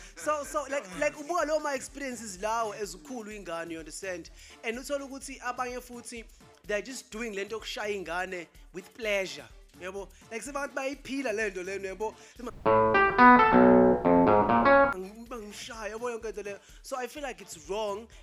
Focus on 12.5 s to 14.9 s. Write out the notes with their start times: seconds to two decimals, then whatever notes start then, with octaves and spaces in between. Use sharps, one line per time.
12.66 A2
12.94 G4
13.19 B3
13.39 A4
13.53 B1
14.05 F2
14.27 G#2
14.49 A#2
14.65 C#4